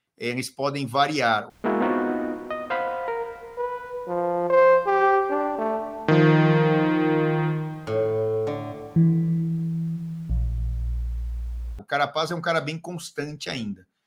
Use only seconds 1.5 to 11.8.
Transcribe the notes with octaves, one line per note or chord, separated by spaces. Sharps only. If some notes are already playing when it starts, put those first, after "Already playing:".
G#3 A#3 B3 E4 F#4
B3 C4 D#4 F4 F#4 D#5
D#5
C5 F5 F#5 B5
A#4
B4
F3
C5
G4
D4
A3
D#3 F3
A2
D3
E3
A#1